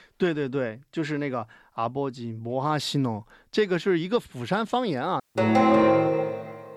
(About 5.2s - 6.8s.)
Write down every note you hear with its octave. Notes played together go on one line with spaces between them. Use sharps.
A2 F#3
C4
D#3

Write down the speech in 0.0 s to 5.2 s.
对对对，就是那个阿波吉摩哈西诺，这个是一个釜山方言啊。